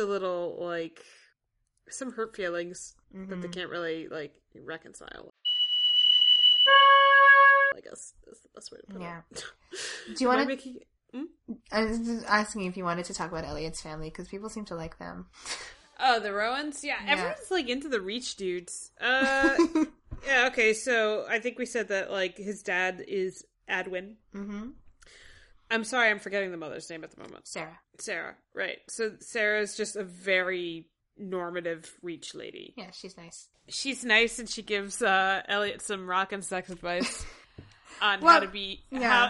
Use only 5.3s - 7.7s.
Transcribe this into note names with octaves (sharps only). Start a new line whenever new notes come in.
F#7
C#5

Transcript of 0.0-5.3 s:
a little like some hurt feelings that Mm-hmm. they can't really like reconcile.